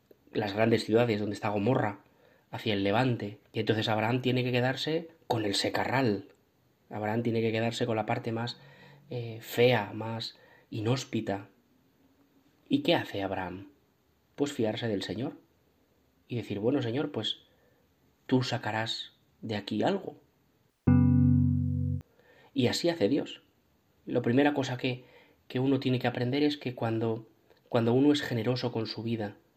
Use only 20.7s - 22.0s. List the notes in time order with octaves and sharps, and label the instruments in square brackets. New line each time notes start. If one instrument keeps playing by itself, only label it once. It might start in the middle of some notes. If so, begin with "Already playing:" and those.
[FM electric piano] F#2 C#3 B3